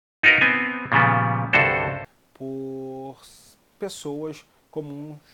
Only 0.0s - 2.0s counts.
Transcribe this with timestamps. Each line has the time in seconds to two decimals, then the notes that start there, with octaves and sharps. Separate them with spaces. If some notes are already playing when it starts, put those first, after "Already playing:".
0.23 D#4 F4 F#4 A#4 B4
0.41 B3 C4 G#5
0.92 A#2 C#3 F3 G3 B3
1.53 C2 G2 D3 F#4 A4 C5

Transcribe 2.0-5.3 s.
por pessoas comuns